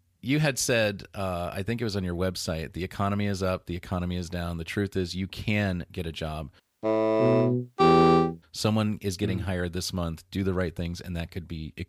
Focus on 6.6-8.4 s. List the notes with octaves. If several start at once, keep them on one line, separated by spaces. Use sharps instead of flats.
A2
B2
E2 G4